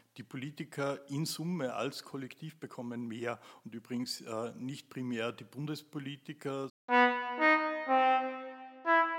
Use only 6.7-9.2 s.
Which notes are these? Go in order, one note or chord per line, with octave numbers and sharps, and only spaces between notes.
B3
D#4
C4
E4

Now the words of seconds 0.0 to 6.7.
die Politiker in Summe als Kollektiv bekommen mehr und übrigens äh, nicht primär die Bundespolitiker,